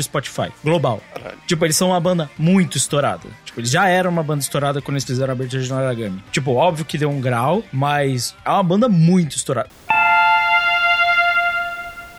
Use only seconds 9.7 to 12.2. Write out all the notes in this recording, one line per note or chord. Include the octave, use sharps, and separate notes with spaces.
F5 A5